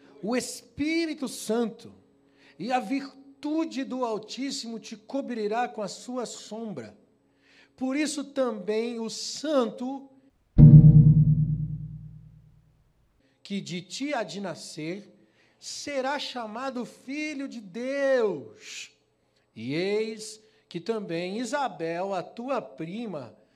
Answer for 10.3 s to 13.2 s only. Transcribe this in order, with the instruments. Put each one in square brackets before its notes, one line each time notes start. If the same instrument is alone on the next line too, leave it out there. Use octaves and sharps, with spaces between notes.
[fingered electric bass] A#1 D3 D#3 A#3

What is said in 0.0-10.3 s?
o Espírito Santo, e a virtude do Altíssimo te cobrirá com a sua sombra. Por isso também o santo